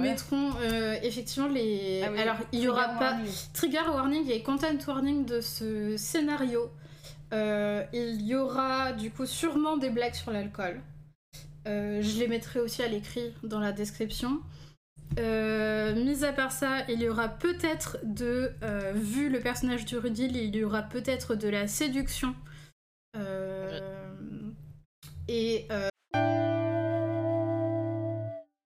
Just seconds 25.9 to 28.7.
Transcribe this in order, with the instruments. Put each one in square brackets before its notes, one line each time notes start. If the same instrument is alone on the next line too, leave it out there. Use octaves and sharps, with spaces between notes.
[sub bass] A2 [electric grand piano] D4 G5 [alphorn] E4 [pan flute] E5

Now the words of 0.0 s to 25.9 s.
mettrons euh, effectivement les. Ah oui, Alors, il y aura trigger pas warning. trigger warning et content warning de ce scénario. Euh, il y aura du coup sûrement des blagues sur l'alcool. Euh, je les mettrai aussi à l'écrit dans la description. Euh, mis à part ça, il y aura peut-être de, euh, vu le personnage du Rudil, il y aura peut-être de la séduction euh, et